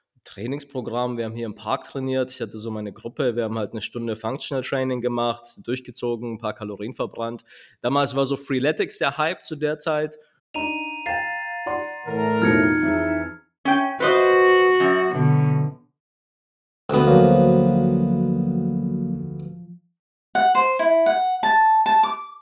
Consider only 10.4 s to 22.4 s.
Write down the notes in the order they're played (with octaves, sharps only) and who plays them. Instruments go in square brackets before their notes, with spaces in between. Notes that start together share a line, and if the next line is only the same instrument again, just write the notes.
[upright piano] D4 D#4 [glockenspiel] A#5 D#7 F7
[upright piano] F5 G5 [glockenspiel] A#5 A6 C7
[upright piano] D5 F#5 C6
[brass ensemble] A2 A#4 [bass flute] E3
[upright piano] F2 B2 F3 [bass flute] D#4 [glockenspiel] F6 G#6 C#7
[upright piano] F2 G#4 [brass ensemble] E3 E5
[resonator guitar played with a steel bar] C#4 G5
[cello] F#4 [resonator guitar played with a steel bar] B4 C5 D#5
[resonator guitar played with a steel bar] F#2
[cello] B2 D3
[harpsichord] D2 B3
[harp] F3 [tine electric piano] F#3 A#3
[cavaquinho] F#5
C5
E4
F#5
A5
A5
D6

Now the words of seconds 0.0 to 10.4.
Trainingsprogramm. Wir haben hier im Park trainiert. Ich hatte so meine Gruppe. Wir haben halt eine Stunde Functional Training gemacht, durchgezogen, ein paar Kalorien verbrannt. Damals war so Freeletics der Hype zu der Zeit.